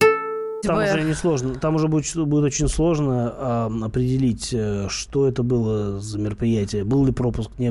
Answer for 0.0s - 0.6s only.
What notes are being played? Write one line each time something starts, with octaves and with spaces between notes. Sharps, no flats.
A4